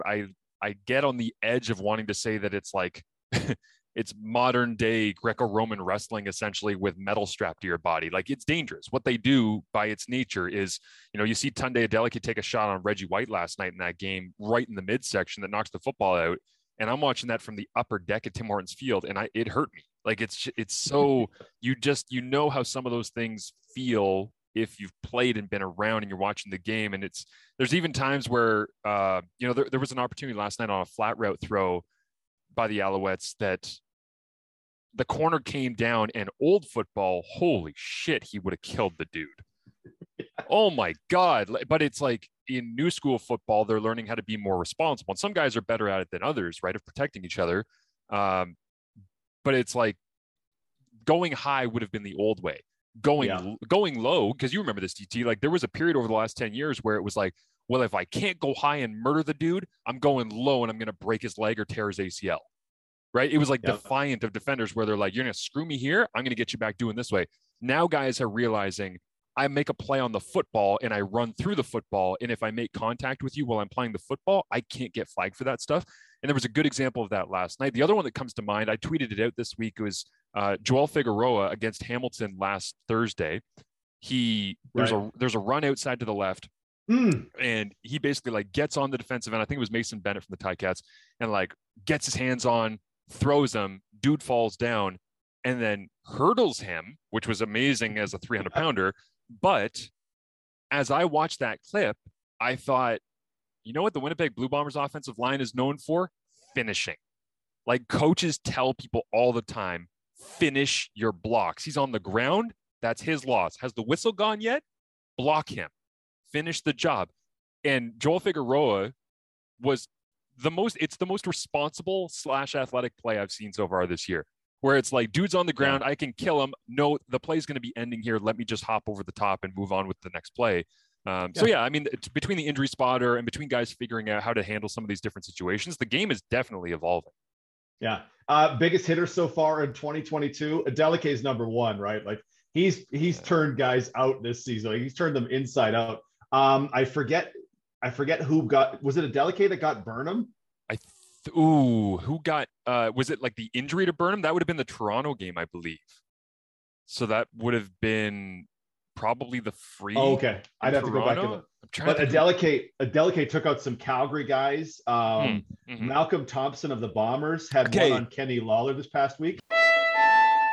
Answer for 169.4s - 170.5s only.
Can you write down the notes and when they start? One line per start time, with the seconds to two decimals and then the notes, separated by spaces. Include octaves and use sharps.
169.52 E5
169.95 A5